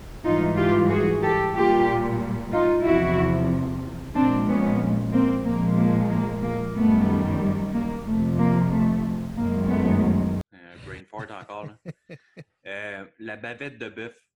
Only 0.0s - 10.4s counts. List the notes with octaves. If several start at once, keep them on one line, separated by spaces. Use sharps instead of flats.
G#2 E3 G3 D#4 F4
F4 G4
F#4 G#4
G4 A4
A#2 G3 F4 G4
D#4 F4
E2 C3 F3 E4 F#4
A#2 F3 G#3 C4 D4
B3 C#4
A#3 C4
A#2 F3 G#3 A#3
A#3
A#3
A#3
F#2 D#3 G3 A3 B3
A#3
F2 C3 F3 A3
A#3
A3
F#2 D#3 G#3 A#3
A3 B3